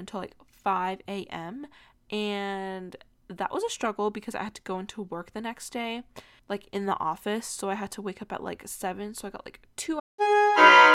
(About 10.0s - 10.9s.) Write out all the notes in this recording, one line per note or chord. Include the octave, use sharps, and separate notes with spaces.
G#4 G#5
F#3 D#4 B4 B5 C6 F6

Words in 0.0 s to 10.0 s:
until like 5 a.m and that was a struggle because I had to go into work the next day, like in the office. So I had to wake up at like seven. So I got like two